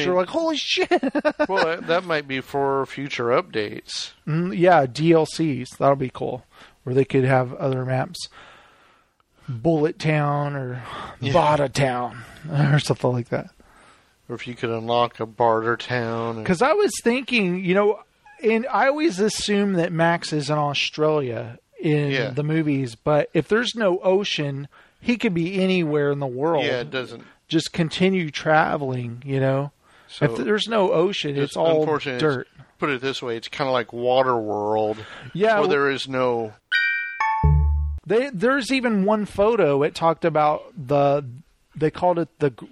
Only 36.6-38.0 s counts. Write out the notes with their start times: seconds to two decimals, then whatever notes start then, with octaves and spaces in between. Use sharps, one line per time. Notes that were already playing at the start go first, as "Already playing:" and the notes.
36.72 F#6 G6 A#6 D7
37.20 A5 C#6
37.44 D2